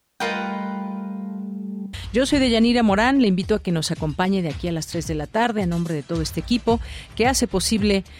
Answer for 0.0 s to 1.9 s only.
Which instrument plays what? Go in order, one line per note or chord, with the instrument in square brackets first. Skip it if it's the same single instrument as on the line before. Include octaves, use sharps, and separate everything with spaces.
[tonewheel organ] G3 A3 [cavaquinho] F4 A#4 G5 [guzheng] B4 D#5 F#5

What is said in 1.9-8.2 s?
Yo soy Deyanira Morán, le invito a que nos acompañe de aquí a las 3 de la tarde a nombre de todo este equipo que hace posible